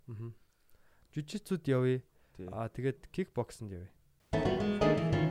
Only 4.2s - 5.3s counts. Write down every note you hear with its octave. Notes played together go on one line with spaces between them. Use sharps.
D#3 E3 A3 B3 C#4
G3 B3 F4 F#4
G#3
D#3 A3 A#3 D4 G#4 D#5
E3
D#3 E3 C#4 F4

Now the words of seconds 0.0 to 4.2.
Аа. Жижигцүүд явъя. Аа тэгээд кикбоксонд явъя.